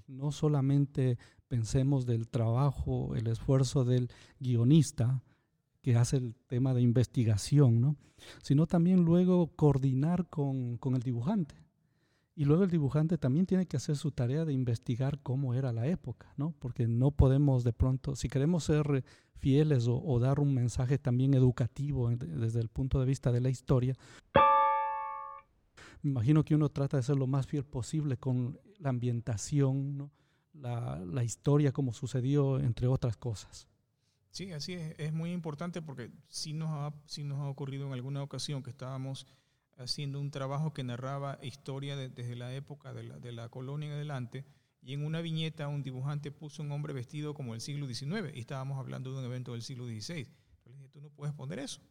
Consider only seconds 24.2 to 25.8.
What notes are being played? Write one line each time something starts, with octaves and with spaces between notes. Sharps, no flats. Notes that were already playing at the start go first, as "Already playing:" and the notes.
C#5 A5 D6